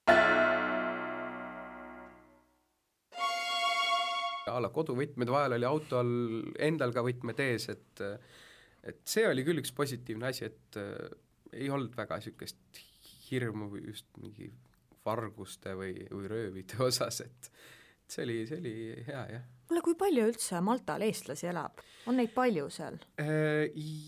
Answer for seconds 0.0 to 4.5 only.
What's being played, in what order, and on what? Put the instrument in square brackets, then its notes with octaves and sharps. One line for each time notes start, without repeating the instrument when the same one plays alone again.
[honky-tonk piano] B1 F4 E5 F#6 A6
[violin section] F5 C#6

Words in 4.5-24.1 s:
a la koduvõtmed, vahel oli autol endal ka võtmed ees, et et see oli küll üks positiivne asi, et äh, ei olnud väga niisugust hirmu just mingi varguste või, või röövide osas, et see oli, see oli hea, jah. kuule, kui palju üldse Maltal eestlasi elab, on neid palju seal äh,?